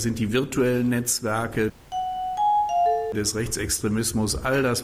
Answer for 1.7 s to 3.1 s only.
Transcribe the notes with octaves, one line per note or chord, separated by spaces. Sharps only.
F#5
G#5
F5
A4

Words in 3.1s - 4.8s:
des Rechtsextremismus, all das,